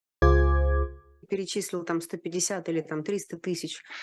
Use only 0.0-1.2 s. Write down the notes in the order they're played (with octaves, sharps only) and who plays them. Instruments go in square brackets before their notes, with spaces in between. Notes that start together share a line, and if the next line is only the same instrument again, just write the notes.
[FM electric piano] C#2 F4 G#4 C5 D6 G#6